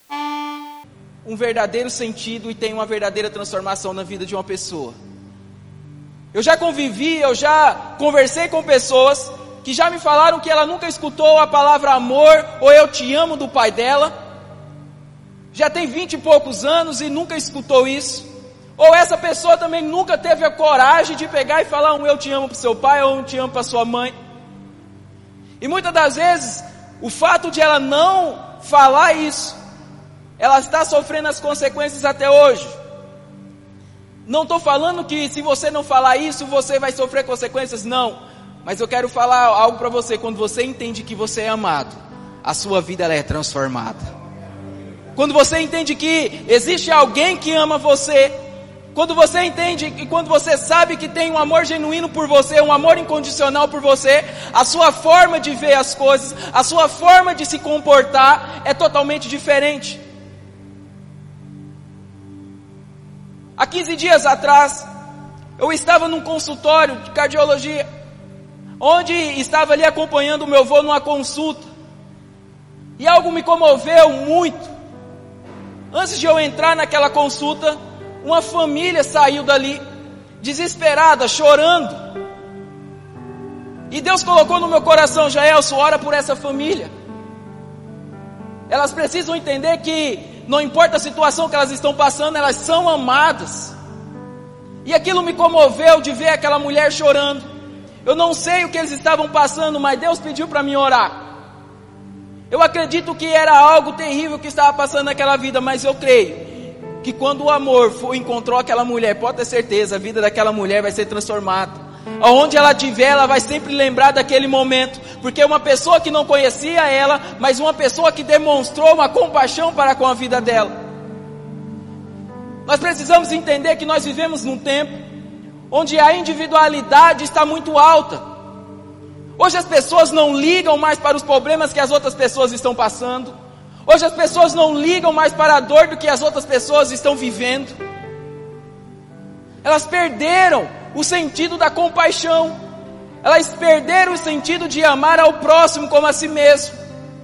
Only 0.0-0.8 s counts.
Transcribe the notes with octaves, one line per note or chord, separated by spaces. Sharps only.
D4